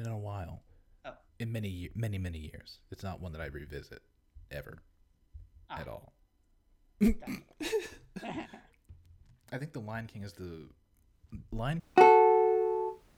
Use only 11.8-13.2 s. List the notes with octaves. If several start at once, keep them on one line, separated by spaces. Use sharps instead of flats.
F#4 A4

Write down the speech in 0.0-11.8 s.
in a while. Oh. In many many many years. It's not one that I revisit ever Ah. at all. I think The Lion King is the Lion